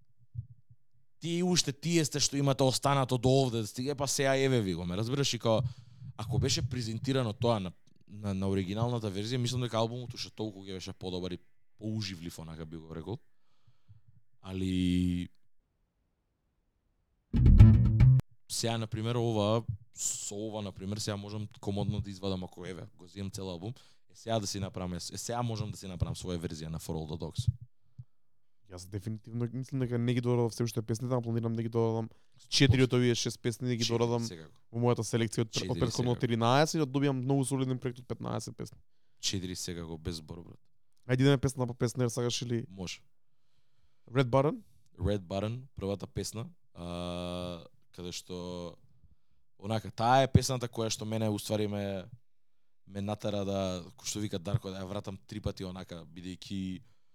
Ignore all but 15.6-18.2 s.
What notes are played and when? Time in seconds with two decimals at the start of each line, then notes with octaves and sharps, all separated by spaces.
17.34 B1 A#3
17.46 D#1 F2
17.58 D2 A2
17.74 A#2 F#3
17.85 A2
18.00 C3